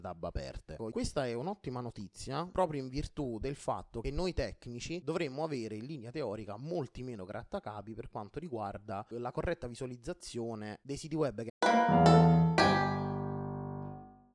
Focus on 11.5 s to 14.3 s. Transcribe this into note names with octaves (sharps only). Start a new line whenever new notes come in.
A#3 B4
E2 F5
A4
G1 G4 G#5